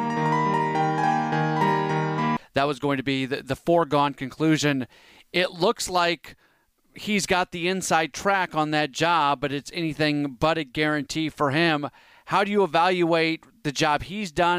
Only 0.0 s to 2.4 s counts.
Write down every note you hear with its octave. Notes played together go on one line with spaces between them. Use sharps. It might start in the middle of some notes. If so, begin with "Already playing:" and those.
Already playing: D#3 G3 A#3 A#5
A#5
D#3
A#5
B5
G3
A#5
D#3 G5
G#5
A#3 G5
D#3 G#5
B5
G3 A#5
D#3 A#5
A#3 B5